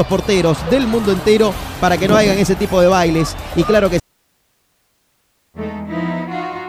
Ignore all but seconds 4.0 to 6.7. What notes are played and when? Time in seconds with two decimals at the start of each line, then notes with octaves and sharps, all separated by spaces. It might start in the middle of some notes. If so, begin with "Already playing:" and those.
5.56 E2 G#3 A3 D#4 A4
5.87 F3 B3 D#4 E4
6.30 D#4 F4 F#4